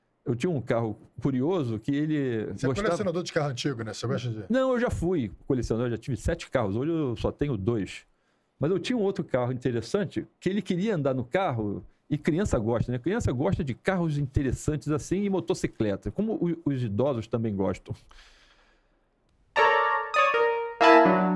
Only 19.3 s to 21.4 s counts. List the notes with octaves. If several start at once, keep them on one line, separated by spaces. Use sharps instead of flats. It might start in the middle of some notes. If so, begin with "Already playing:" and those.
A4 A#4 C#5 D5 A5 A#5
C#5 D5 D#6
A#4
A#3 E4 E5 G#5 A5 B5
F#3 D4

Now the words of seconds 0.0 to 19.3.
eu tinha um carro curioso que ele. Você gostava... é colecionador de carro antigo, né? Você gosta de. Não, eu já fui colecionador, já tive sete carros. Hoje eu só tenho dois. Mas eu tinha um outro carro interessante que ele queria andar no carro. E criança gosta, né? Criança gosta de carros interessantes assim e motocicleta, como os idosos também gostam.